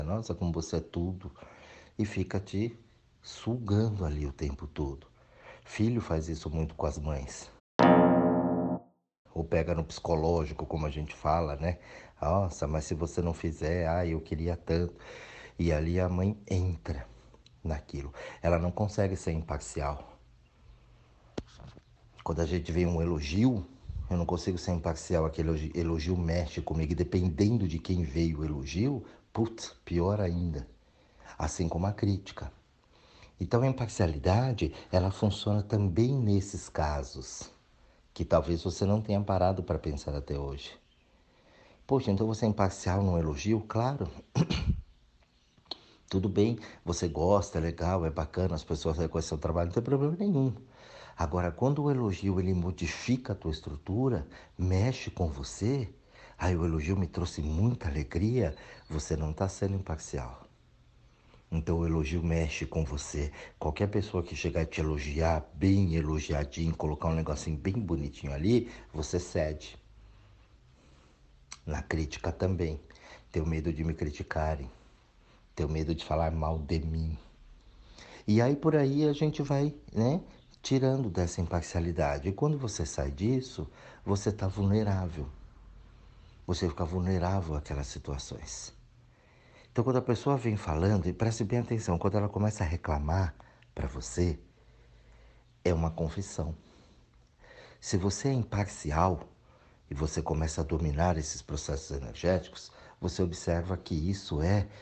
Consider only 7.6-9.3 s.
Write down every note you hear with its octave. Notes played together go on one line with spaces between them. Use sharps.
B1 F2